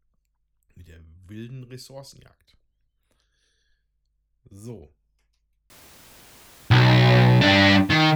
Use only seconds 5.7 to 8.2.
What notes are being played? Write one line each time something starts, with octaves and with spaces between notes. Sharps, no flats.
B1
G2 D4
D#3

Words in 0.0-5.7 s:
Mit der wilden Ressourcenjagd. So.